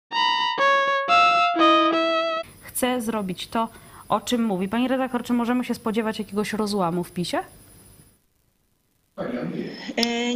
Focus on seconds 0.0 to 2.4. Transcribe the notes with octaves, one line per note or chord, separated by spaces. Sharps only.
A#5 B5
C#5
F5 E6
E4 D#5
E5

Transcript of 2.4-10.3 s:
chce zrobić to, o czym mówi. Pani redaktor, czy możemy się spodziewać jakiegoś rozłamu w PiSie? E,